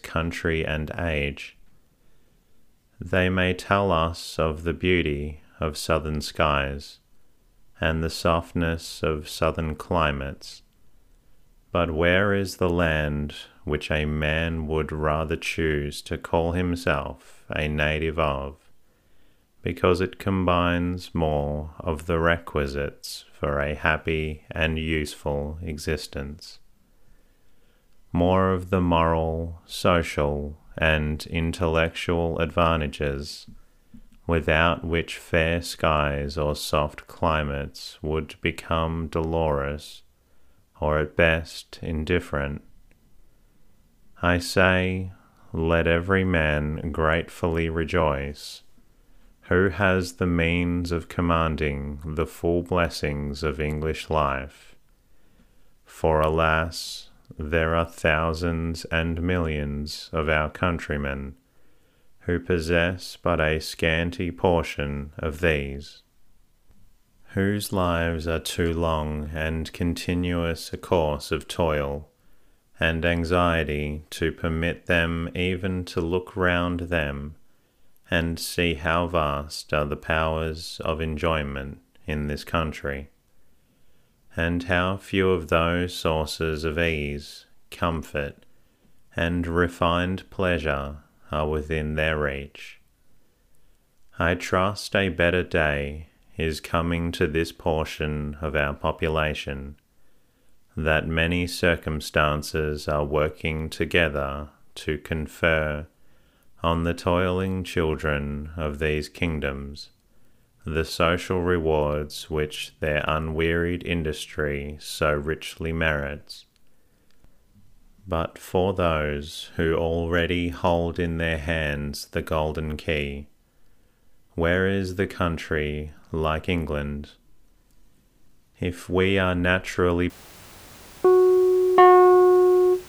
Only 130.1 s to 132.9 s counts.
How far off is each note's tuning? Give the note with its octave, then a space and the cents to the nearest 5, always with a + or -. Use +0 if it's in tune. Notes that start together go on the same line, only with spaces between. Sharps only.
F#4 -10
F#4 -30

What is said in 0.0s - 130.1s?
country and age. They may tell us of the beauty of southern skies and the softness of southern climates but where is the land which a man would rather choose to call himself a native of, because it combines more of the requisites for a happy and useful existence, more of the moral, social, and intellectual advantages without which fair skies or soft climates would become dolorous or at best indifferent. I say, let every man gratefully rejoice, who has the means of commanding the full blessings of English life. For alas, there are thousands and millions of our countrymen who possess but a scanty portion of these whose lives are too long and continuous a course of toil and anxiety to permit them even to look round them and see how vast are the powers of enjoyment in this country, and how few of those sources of ease, comfort, and refined pleasure are within their reach. I trust a better day is coming to this portion of our population, that many circumstances are working together to confer on the toiling children of these kingdoms the social rewards which their unwearied industry so richly merits. But for those who already hold in their hands the golden key, where is the country like England? If we are naturally